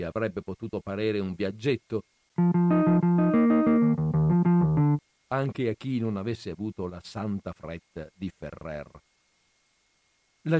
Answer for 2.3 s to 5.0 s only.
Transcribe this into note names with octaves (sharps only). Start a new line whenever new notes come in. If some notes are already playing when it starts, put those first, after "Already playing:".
F3
F3
D#4
F3
F3
D#4
A#3
D#4
A#3
D#2
D#2
D#2
F3
F3
D#2
D3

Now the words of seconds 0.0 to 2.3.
avrebbe potuto parere un viaggetto